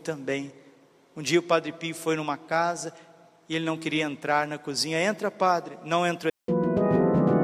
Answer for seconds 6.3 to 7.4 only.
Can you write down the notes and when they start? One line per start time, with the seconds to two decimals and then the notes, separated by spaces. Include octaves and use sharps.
6.48 E3 F#3 A#3 F4 B4
6.63 B3 E4
6.77 G3 G4 G#4 B4 D#5
6.91 D#3 F3 B3 C4 F4 A4
7.14 D3 F3 G#3 B3 G#4 D5
7.27 A3 D4 E4 F#4 G4 F#5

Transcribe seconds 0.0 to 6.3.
também um dia o Padre Pio foi numa casa e ele não queria entrar na cozinha. Entra, padre. Não entra